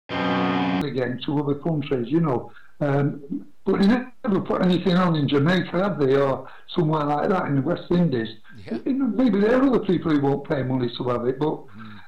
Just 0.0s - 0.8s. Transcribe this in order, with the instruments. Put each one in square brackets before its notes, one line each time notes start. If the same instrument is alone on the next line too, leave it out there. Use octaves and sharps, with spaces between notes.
[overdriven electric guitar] F#2 C4 [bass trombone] B2